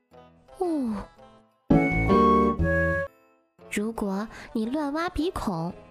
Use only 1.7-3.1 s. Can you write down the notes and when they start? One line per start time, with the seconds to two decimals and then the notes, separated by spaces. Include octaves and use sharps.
1.71 E3 A3 C#4 F#5
1.92 A1
2.08 D2 G3 A#3 C#6
2.59 E2 C#5